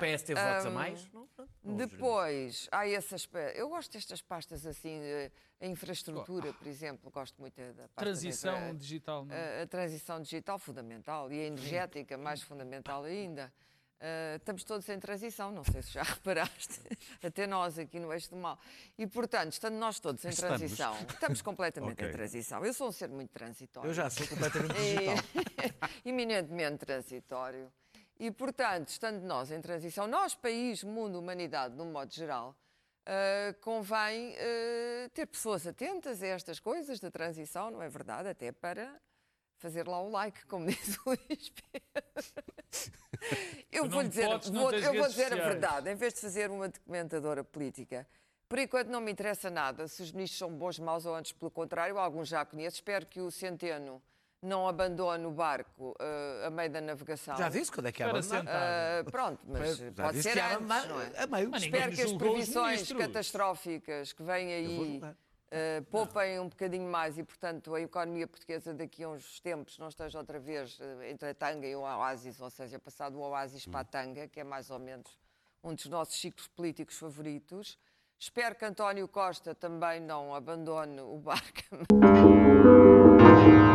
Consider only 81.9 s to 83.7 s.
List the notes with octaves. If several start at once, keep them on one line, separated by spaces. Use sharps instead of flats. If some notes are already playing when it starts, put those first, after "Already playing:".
Already playing: C#2
G2 G3
D#2
C#3
B3
G3
D#2
A#2
G#2 E3
D#2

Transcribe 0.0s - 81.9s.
O PS teve votos a mais? Não, não, Depois, há essas. Eu gosto destas pastas assim, eh, a infraestrutura, por exemplo, gosto muito da pasta Transição da infra- digital. não é? a, a transição digital fundamental e a energética mais fundamental ainda. Uh, estamos todos em transição, não sei se já reparaste, até nós aqui no Eixo do Mal. E, portanto, estando nós todos em Estamos. transição, estamos completamente Ok. em transição. Eu sou um ser muito transitório. Eu já sou completamente digital. E, eminentemente transitório. E, portanto, estando nós em transição, nós, país, mundo, humanidade, de um modo geral, ah, convém ah, ter pessoas atentas a estas coisas da transição, não é verdade? Até para fazer lá o like, como diz o Luís Pedro. Eu vou dizer, podes, vou- eu vou dizer a verdade, em vez de fazer uma documentadora política, por enquanto não me interessa nada se os ministros são bons, maus ou antes pelo contrário, alguns já conheço. Espero que o Centeno não abandone o barco eh, a meio da navegação. Já disse quando é que abandonar? sentar. Ah, pronto, mas Já pode ser antes, abandonar não é? a meio. Mas Espero que as previsões catastróficas que vêm aí eh, poupem um bocadinho mais e, portanto, a economia portuguesa daqui a uns tempos não esteja outra vez eh, entre a tanga e o oásis, ou seja, passado o oásis para a tanga, que é mais ou menos um dos nossos ciclos políticos favoritos. Espero que António Costa também não abandone o barco